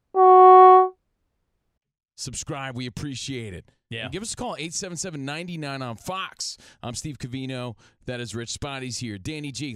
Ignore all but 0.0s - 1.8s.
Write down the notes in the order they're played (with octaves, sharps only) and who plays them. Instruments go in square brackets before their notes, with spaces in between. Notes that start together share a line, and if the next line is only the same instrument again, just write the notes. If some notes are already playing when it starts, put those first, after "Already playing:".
[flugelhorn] F#4